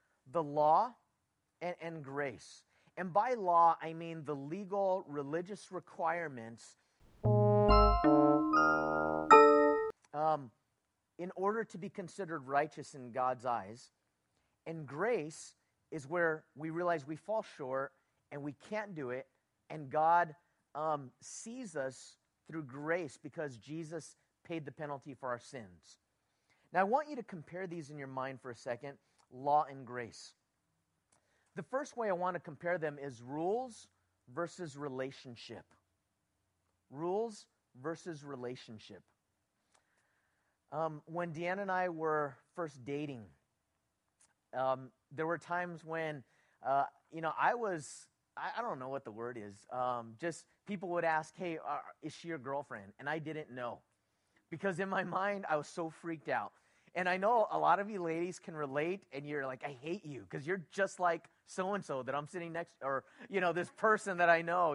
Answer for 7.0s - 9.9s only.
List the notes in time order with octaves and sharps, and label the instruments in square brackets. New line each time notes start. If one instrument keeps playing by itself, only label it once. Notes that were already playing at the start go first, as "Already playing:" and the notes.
[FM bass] A#2 [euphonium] G#3
[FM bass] G#1 [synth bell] F5 C6 E6
[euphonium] D3 [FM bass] D#4
[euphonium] D#2 [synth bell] D#6 F6
[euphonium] D4 [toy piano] A4 A5 E6 [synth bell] D#6 A#6